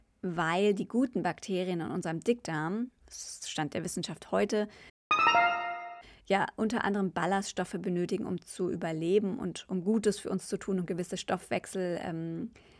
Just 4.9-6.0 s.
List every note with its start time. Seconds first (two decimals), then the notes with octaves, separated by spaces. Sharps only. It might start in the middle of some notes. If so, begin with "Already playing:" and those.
5.11 D#6
5.19 E6
5.27 A#5
5.35 F5